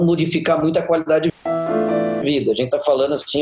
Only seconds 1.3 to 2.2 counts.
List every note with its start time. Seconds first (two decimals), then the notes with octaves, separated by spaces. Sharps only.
1.45 E3 E5
1.66 A3 D4 F4
1.88 E3 D5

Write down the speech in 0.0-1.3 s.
modificar muito a qualidade